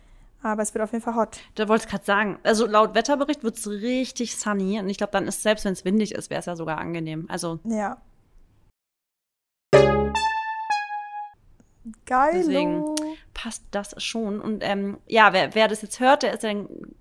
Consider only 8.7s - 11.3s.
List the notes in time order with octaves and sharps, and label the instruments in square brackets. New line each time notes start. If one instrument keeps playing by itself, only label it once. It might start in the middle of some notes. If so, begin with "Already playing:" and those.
[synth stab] C#2 G#4 [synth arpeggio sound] G4 C#5 D5
[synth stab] A5
G#5